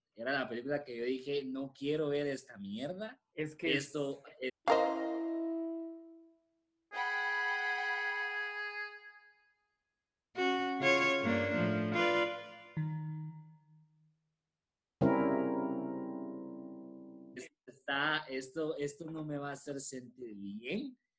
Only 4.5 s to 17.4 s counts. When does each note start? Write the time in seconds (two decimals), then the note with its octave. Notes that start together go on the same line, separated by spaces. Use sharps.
4.68 C#4 E4 A#4 C5 D#5 F5
6.93 G#4 F#5 G5 B5
10.36 C#4 F#4
10.80 C#3 F4 C#5
11.21 G2 A#3 D4
11.55 A2 F3
11.94 F4 B4 D5
12.77 D#3
15.01 C#3 G3 C4 C#4 E4 A#4